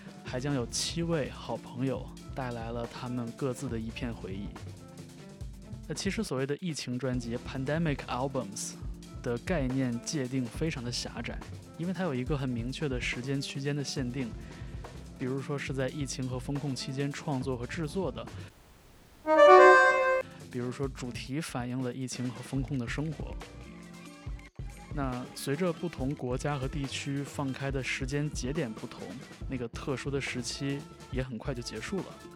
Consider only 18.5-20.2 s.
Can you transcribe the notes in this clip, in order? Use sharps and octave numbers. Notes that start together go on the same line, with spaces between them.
D#4
D5
F#4
C5